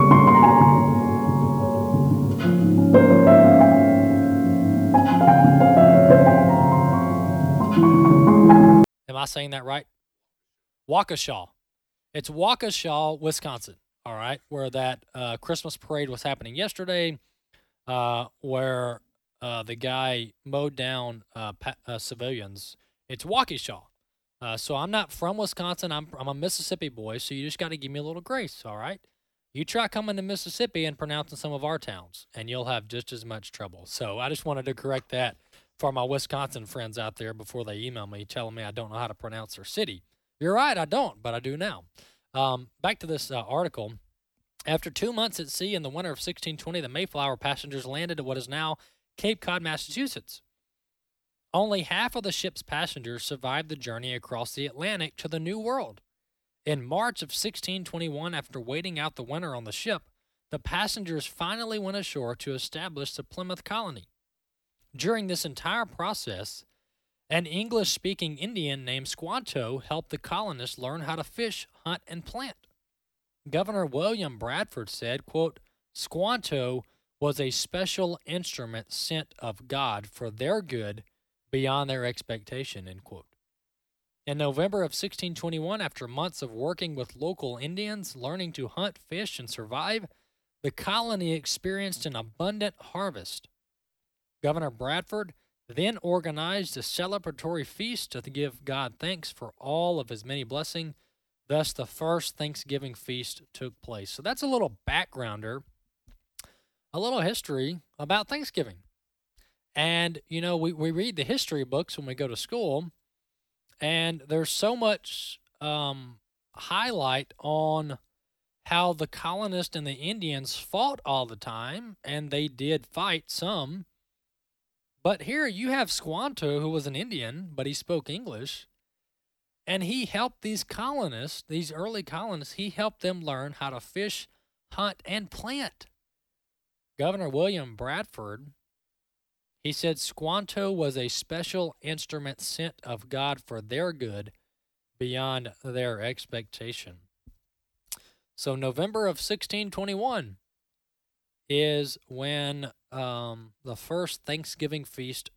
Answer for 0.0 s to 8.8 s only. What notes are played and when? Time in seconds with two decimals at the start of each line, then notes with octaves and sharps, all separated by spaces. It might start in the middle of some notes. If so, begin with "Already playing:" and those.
Already playing: C#3 G3 A#3 C#6
0.11 C#3 C6
0.27 A#3 C6
0.35 A#5
0.42 G3 G#5
0.49 A#5
0.61 C#3
0.77 C#3
0.94 A#3
1.11 G3
1.28 C#3
1.43 C#3
1.60 A#3 C#5
1.77 G3
1.94 C#3
2.11 C#3
2.26 A#3
2.44 F3
2.61 G#2
2.78 C#4
2.93 A#3 C5
3.10 F3 C#5
3.27 G#2 E5
3.43 C#4 F5
3.60 A#3 G5
3.76 F3
3.93 G#2
4.11 C#4
4.27 A#3
4.44 F3
4.61 G#2
4.77 C#4
4.94 C4 G#5
5.10 F3
5.21 F5
5.27 C#3 G5
5.44 C#3
5.60 C4 F5
5.77 F3 E5
5.93 C#3 C#5
6.10 C#3 C5
6.26 C4 G5
6.43 F3
6.49 A#5
6.61 C#3
6.72 C#3 C6
6.93 C4 C#6
7.10 F3
7.27 C#3
7.43 C#3
7.60 G#3 C6
7.76 E3
7.83 C#6
7.93 C#3
8.05 C#6
8.10 C#3
8.27 G#3 C6
8.43 E3
8.49 G#5
8.60 C#3